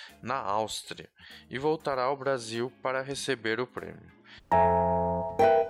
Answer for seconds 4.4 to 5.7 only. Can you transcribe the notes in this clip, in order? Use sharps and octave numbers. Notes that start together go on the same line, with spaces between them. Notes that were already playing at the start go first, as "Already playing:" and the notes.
F2 E5 G#5 A#5
A#4 B4 E5 G5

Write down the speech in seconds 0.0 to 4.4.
na Áustria e voltará ao Brasil para receber o prêmio.